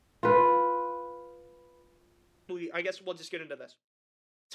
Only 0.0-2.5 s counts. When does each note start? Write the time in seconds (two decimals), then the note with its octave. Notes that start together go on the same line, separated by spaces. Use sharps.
0.23 F4 B4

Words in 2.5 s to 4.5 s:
movie i guess we'll just get into this. It's